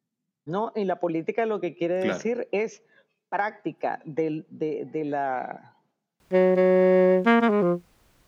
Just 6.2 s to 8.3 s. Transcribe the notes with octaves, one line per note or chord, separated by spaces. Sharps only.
F#3
F#3
A#3
A#3
G#3
F3